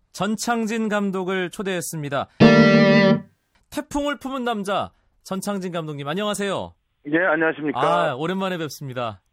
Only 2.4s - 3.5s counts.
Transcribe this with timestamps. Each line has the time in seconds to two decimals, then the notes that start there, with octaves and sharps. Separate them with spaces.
2.41 D#3 G3 A3 A#3